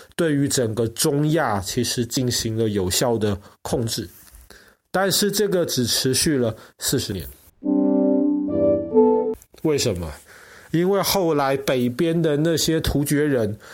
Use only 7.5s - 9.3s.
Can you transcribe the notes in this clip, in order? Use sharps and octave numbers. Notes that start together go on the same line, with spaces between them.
G3 C4 D4
E2 G2 E4 D5
B3 A4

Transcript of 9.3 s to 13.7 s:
为什么？因为后来北边的那些突厥人，